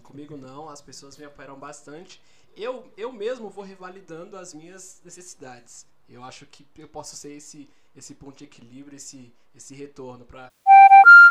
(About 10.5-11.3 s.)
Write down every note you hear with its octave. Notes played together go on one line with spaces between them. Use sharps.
G5
G5
F6